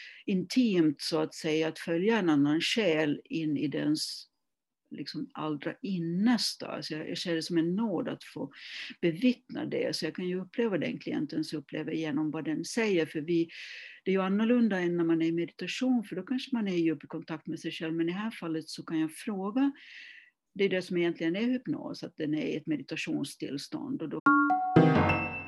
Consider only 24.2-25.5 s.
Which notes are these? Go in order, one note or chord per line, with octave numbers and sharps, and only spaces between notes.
D4 C#6 F6
F#5
C3 D#3 E3
F#1
E7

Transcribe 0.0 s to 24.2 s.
intimt så att säga att följa en annan själ in i dens liksom allra innersta. Alltså jag, jag ser det som en nåd att få bevittna det. Så jag kan ju uppleva den klientens upplevelse genom vad den säger. För vi, det är ju annorlunda än när man är i meditation, för då kanske man är i djup kontakt med sig själv. Men i det här fallet så kan jag fråga det är det som egentligen är hypnos, att den är i ett meditationstillstånd och då